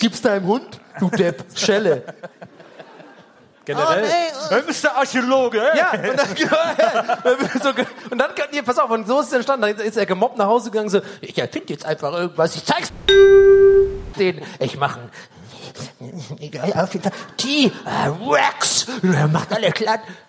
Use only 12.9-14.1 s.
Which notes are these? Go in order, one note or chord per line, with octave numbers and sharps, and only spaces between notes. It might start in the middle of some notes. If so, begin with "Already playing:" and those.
G4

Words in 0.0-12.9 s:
Gibt's deinem Hund? Du Depp, Schelle. Generell. Du bist der Archäologe, ey. Ja, und dann, und dann kann ihr, pass auf, und so ist es entstanden. Dann ist er gemobbt nach Hause gegangen, so, ich erfinde jetzt einfach irgendwas, ich zeig's